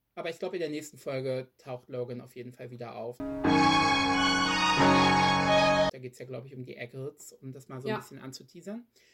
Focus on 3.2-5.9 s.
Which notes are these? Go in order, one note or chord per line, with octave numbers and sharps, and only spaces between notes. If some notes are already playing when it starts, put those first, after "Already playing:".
Already playing: C#3 D#4
G#1 F#2 D#3 G#5 C#6
C#6 F#6
A#5 D#6
F#1 F#2 F#3 D#4 G#5 C#6
D#5 G#5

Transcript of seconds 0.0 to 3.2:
aber ich glaube, in der nächsten Folge taucht Logan auf jeden Fall wieder auf.